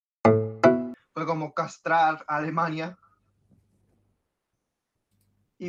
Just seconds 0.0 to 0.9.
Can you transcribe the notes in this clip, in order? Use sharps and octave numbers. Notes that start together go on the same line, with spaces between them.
A2
B2 E4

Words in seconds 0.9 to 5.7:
fue como castrar a Alemania. Y